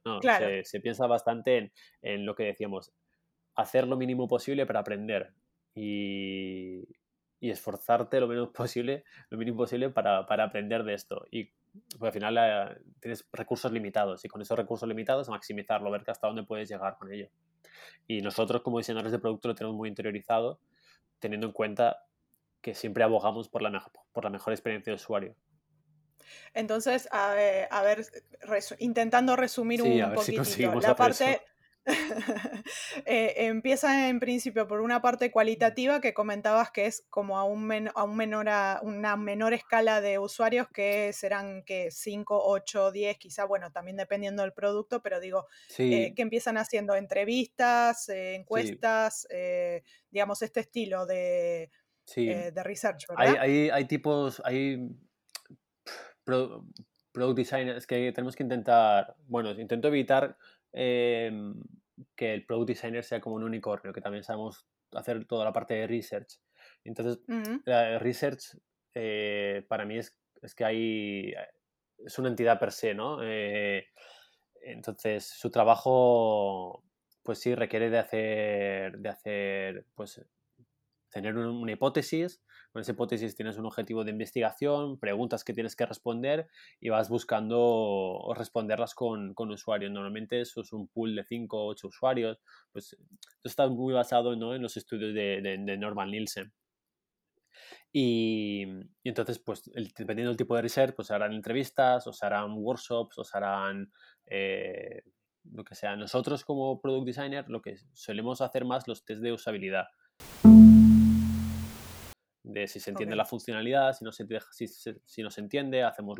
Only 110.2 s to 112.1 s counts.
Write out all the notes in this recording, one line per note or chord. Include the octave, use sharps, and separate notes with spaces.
F1 A3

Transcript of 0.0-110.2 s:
No, se, se, piensa bastante en, en lo que decíamos, hacer lo mínimo posible para aprender. Y, y esforzarte lo menos posible, lo mínimo posible para, aprender de esto. Y pues, al final eh, tienes recursos limitados y con esos recursos limitados maximizarlo, ver hasta dónde puedes llegar con ello. Y nosotros como diseñadores de producto lo tenemos muy interiorizado, teniendo en cuenta que siempre abogamos por la, por la mejor experiencia de usuario. Entonces, a ver, intentando resumir un poquito la parte, Eh, empieza en principio por una parte cualitativa que comentabas que es como a, un a un menor una menor escala de usuarios que serán que 5, 8, 10, quizá, bueno, también dependiendo del producto, pero digo, eh, que empiezan haciendo entrevistas, eh, encuestas, digamos, este estilo de, de research, ¿verdad? Hay, hay, tipos, hay product designers que tenemos que intentar, bueno, intento evitar Em, que el product designer sea como un unicornio, que también sabemos hacer toda la parte de research. Entonces, la research eh, para mí es, es, que hay, es una entidad per se, ¿no? Eh, entonces, su trabajo, pues sí, requiere de hacer, de hacer, pues, tener una hipótesis, con esa hipótesis tienes un objetivo de investigación, preguntas que tienes que responder y vas buscando responderlas con, con usuarios. Normalmente eso es un pool de 5 o 8 usuarios. Pues esto está muy basado ¿no? en los estudios de, de, Norman Nielsen. Y, entonces, pues dependiendo del tipo de research, pues harán entrevistas, o se harán workshops, o se harán eh, lo que sea. Nosotros como product designer lo que solemos hacer más los test de usabilidad